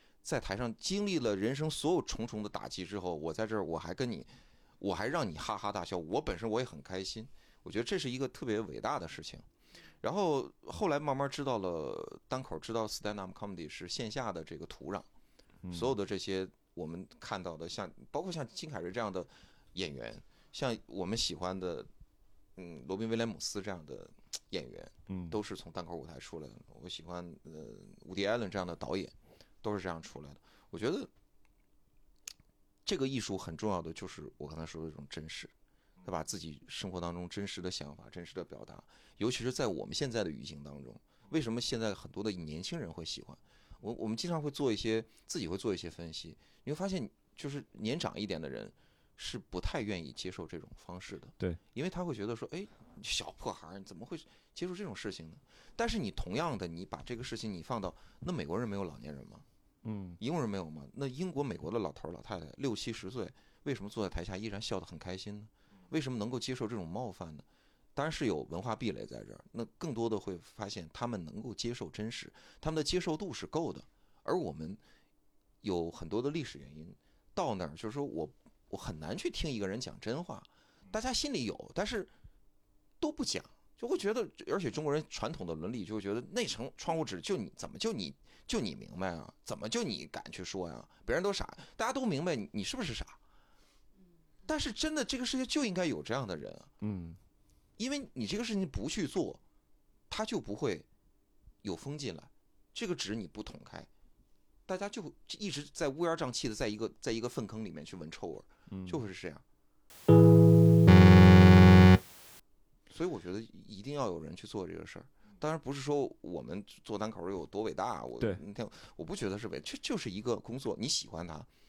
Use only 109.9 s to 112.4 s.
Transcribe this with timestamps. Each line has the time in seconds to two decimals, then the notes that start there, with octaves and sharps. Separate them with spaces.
110.08 A2 E3 G#4
110.88 F#2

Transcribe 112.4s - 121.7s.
所以我觉得一定要有人去做这个事儿。当然不是说我们做单口有多伟大，我我不觉得是伟，这就是一个工作，你喜欢它，